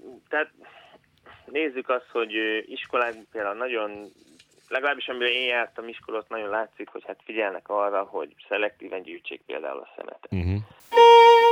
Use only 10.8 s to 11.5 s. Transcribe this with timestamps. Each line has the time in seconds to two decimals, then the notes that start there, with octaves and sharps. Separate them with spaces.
10.94 A#4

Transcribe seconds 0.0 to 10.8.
tehát nézzük azt, hogy iskolák például nagyon, legalábbis amiben én jártam iskolát, nagyon látszik, hogy hát figyelnek arra, hogy szelektíven gyűjtsék például a szemetet. Uh-huh.